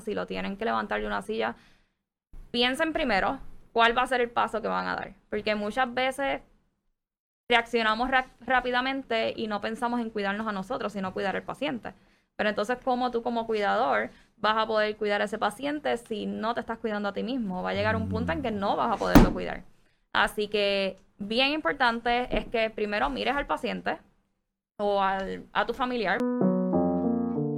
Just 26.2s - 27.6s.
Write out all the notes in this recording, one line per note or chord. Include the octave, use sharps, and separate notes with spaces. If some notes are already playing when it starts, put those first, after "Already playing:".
Already playing: B3
F#3
F2
A#3
D3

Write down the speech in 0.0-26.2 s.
si lo tienen que levantar de una silla, piensen primero cuál va a ser el paso que van a dar. Porque muchas veces reaccionamos rápidamente y no pensamos en cuidarnos a nosotros, sino cuidar al paciente. Pero entonces, ¿cómo tú como cuidador vas a poder cuidar a ese paciente si no te estás cuidando a ti mismo? Va a llegar un punto en que no vas a poderlo cuidar. Así que bien importante es que primero mires al paciente o a tu familiar,